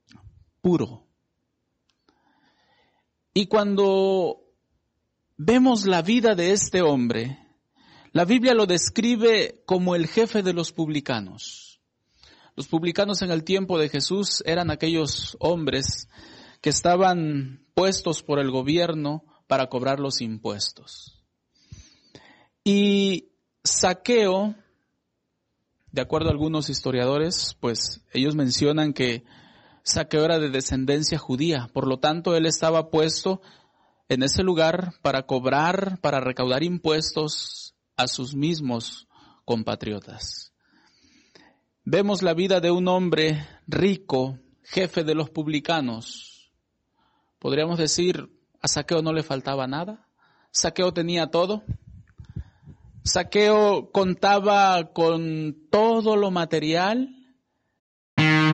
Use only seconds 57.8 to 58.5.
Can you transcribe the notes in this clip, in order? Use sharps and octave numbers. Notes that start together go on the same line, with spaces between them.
D#3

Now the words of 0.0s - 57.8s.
puro. Y cuando vemos la vida de este hombre, la Biblia lo describe como el jefe de los publicanos. Los publicanos en el tiempo de Jesús eran aquellos hombres que estaban puestos por el gobierno para cobrar los impuestos. Y Saqueo, de acuerdo a algunos historiadores, pues ellos mencionan que Saqueo era de descendencia judía, por lo tanto él estaba puesto en ese lugar para cobrar, para recaudar impuestos a sus mismos compatriotas. Vemos la vida de un hombre rico, jefe de los publicanos. Podríamos decir, a Saqueo no le faltaba nada. Saqueo tenía todo. Saqueo contaba con todo lo material